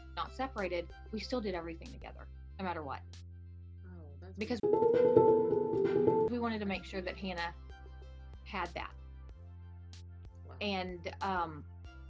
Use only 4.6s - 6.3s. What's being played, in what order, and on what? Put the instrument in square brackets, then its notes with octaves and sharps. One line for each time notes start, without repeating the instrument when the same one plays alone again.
[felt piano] G#4
A4
A#4
B4
A4
A4
A4
G#4
G4
G4
G#4
A4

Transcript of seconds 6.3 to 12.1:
we wanted to make sure that Hannah had that. Wow. And um